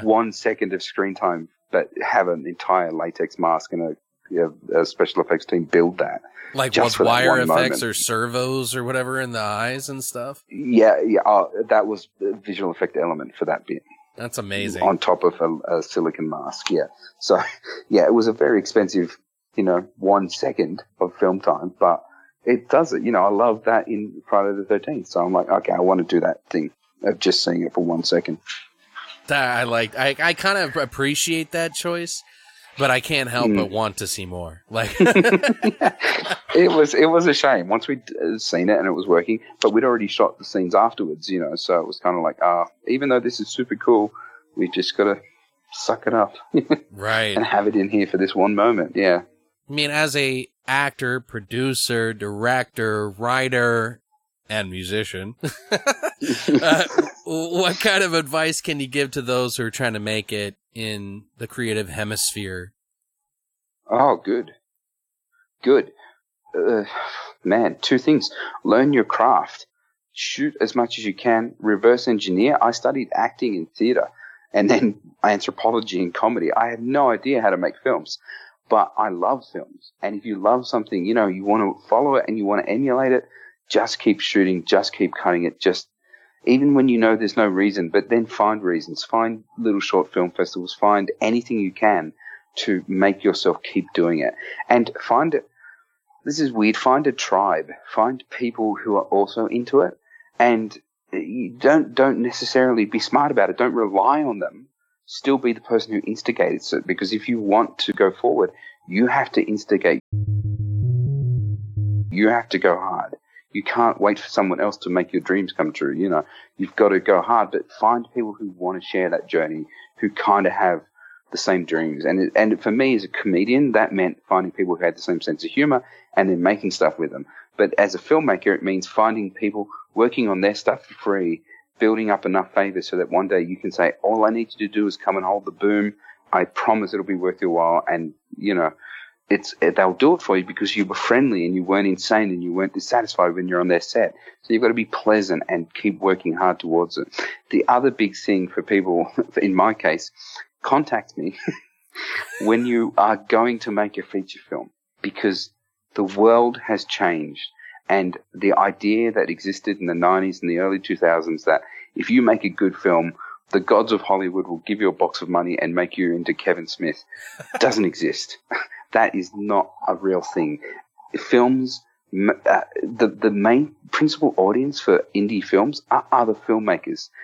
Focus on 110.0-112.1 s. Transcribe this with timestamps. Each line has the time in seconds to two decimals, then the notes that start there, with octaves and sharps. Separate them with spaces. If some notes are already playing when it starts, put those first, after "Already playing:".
110.13 G#2
110.27 G#2
110.44 G#2
110.59 G#2
110.83 B2
111.06 C#3
111.22 B2
111.38 G#2
111.77 G#2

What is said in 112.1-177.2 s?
You have to go hard. You can't wait for someone else to make your dreams come true. You know, you've got to go hard, but find people who want to share that journey, who kind of have the same dreams. And it, and for me as a comedian, that meant finding people who had the same sense of humor and then making stuff with them. But as a filmmaker, it means finding people working on their stuff for free, building up enough favor so that one day you can say, all I need you to do is come and hold the boom. I promise it'll be worth your while. And, you know, it's they'll do it for you because you were friendly and you weren't insane and you weren't dissatisfied when you're on their set. So you've got to be pleasant and keep working hard towards it. The other big thing for people, in my case, contact me when you are going to make a feature film because the world has changed and the idea that existed in the 90s and the early 2000s that if you make a good film, the gods of Hollywood will give you a box of money and make you into Kevin Smith doesn't exist. That is not a real thing. Films, uh, the the main principal audience for indie films are other filmmakers.